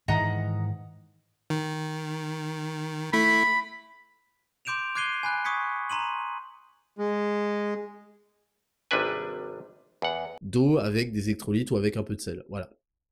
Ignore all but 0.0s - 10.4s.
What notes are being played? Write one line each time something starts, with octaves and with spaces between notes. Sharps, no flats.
G#2 D#3 E3 D#5 F#5 A#5
D#3
A3 E4 B5
C6 D6 G6 D7 E7 F7
D6 F#6 G#6 C7 D#7 G7
G#5 B5 F#6
C#6 D#6 G#6 B6 C#7
A#5 C6 D#7 F#7
G#3
G#1 C3 G3 D4 B4 G#5
E2 F#5